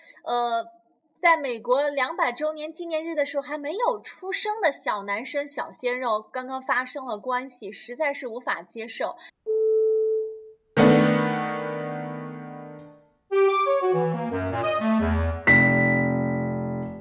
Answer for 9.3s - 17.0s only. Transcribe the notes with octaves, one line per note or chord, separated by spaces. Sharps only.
A4
D#3 A3 B3 D4
G4
D6
C#5
F#4
E3
A#3
F#2
A#2
D#5
A3
E2
F1 B6